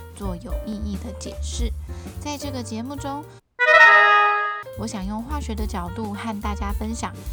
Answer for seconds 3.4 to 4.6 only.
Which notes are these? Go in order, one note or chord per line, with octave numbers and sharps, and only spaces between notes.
B4
D#5
E5
A#5
G#4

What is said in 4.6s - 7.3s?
我想用化学的角度和大家分享，